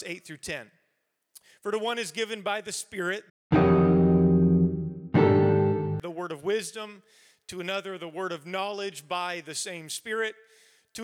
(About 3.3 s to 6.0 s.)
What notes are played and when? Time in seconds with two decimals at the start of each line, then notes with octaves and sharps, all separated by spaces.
3.52 F2 D#3 E3 F#3 G4 D#5
5.14 G#2 D#3 D4 F4 G4 A4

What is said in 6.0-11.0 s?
the word of wisdom to another the word of knowledge by the same Spirit, to